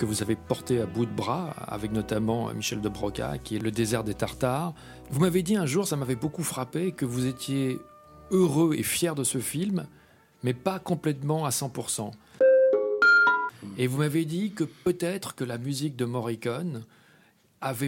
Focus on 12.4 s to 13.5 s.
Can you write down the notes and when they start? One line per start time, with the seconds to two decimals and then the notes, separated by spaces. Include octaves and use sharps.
12.41 C5
12.73 G#4
13.02 F6
13.27 B5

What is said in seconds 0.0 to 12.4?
vous avez porté à bout de bras, avec notamment Michel de Broca, qui est Le désert des Tartares. Vous m'avez dit un jour, ça m'avait beaucoup frappé, que vous étiez heureux et fier de ce film, mais pas complètement à 100%.